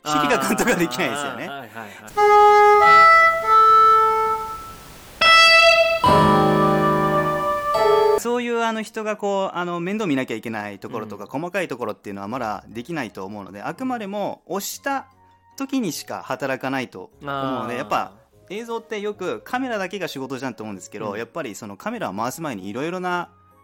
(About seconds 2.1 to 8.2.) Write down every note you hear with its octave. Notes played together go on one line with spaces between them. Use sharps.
G#4
E5
A4
E5
D#2 F#3 G#3 C4 A#4 D5 B5
G#4 A4 E5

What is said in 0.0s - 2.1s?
Siri が監督はできないですよね。あーはいはいはい。